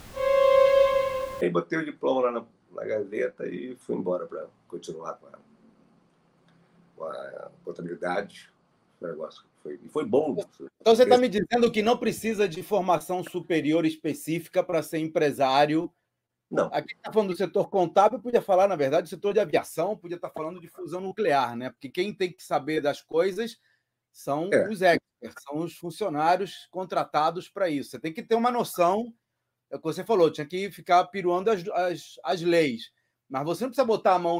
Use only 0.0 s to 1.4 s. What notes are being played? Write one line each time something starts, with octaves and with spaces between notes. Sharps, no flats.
C5 C#5